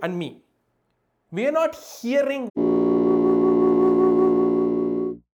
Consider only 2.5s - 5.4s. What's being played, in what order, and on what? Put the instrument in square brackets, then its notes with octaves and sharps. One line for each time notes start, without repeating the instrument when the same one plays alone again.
[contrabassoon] A#1 [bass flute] F#4